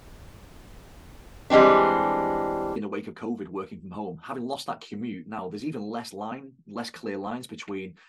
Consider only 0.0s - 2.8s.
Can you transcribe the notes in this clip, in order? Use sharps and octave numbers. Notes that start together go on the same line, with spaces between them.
E3 G3 G#3 C4 D4